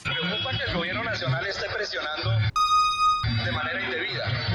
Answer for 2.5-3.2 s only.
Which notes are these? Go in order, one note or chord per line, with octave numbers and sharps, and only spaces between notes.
D#6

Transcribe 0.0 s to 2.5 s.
Preocupa que el gobierno nacional esté presionando